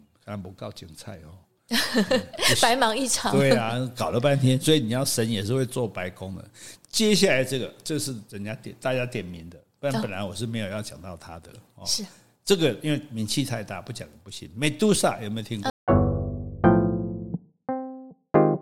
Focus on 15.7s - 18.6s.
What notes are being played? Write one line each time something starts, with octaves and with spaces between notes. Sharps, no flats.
G1 E2 E3 C#5 F#5
B1 A2 F3 A3 G5
C4
D#3 G#3 C4 F4 G4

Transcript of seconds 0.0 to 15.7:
看不够精彩哦。白忙一场，对啊，搞了半天，所以你要神也是会做白工的。接下来这个，这是人家点大家点名的，不然本来我是没有要讲到他的哦。是这个，因为名气太大，不讲不行。美杜莎有没有听过？